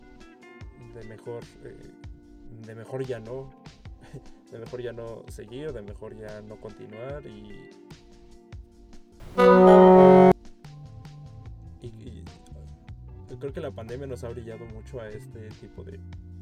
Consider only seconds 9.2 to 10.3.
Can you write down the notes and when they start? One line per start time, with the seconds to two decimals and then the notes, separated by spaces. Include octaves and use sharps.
9.38 F#3 B3
9.67 G#3
9.95 C#3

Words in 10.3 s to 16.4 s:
y, creo que la pandemia nos ha brillado mucho a este tipo de